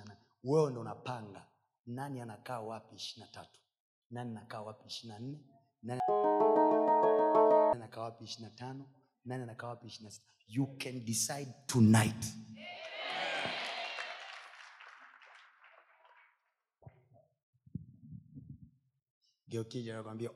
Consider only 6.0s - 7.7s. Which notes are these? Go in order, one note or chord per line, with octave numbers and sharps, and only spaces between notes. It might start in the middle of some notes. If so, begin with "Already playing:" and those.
Already playing: F#5 G#5
G#3
D#4
A3
D#4
A3
D#4
A3 C#5
D#4
A3
D#4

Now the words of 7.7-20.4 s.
anakaa wapi ishirina tano nani anakaa wapi ishiri na sita you can decide tonight geukija nakwambia